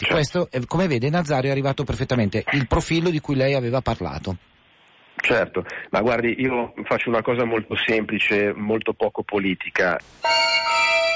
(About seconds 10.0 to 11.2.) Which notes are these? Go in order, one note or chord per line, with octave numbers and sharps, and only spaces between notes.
E5 A#5 F6 G6 C#7 D7
E5 D#6 E6 C7 D7